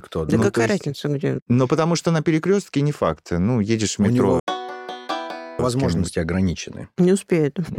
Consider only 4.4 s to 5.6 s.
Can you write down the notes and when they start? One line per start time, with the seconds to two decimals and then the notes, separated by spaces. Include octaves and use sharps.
4.48 B3 F#4
4.69 D4
4.89 B3
5.09 B3 E4 G4
5.30 B3